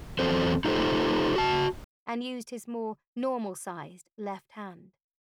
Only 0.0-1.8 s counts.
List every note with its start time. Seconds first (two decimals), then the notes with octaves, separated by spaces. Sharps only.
0.19 E2 F#3 C4 A4 C5
0.65 D#4 F4 G4 A4 C5
1.36 F#4 A5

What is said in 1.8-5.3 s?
and used his more normal sized left hand.